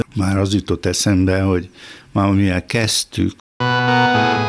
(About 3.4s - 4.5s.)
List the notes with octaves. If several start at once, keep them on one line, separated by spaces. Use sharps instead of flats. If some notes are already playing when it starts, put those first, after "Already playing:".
B2 B4
B3 A#4
A2 G#4